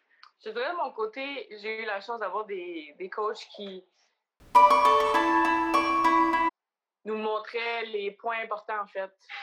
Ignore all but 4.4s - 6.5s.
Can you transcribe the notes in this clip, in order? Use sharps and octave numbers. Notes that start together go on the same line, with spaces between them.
D5 B5
C#6
A4 D6
C#6
E4 A5
E4
D5 C#6
E4
E4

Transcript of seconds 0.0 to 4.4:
Je dirais de mon côté, j'ai eu la chance d'avoir des, des coachs qui,